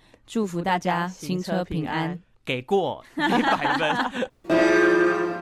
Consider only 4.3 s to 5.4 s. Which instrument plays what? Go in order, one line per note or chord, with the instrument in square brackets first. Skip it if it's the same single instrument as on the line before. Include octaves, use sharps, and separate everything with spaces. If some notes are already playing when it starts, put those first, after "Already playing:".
[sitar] G#2 F3 G3 [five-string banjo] E4 [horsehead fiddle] F4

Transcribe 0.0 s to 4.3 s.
祝福大家行车平安。给过一百分，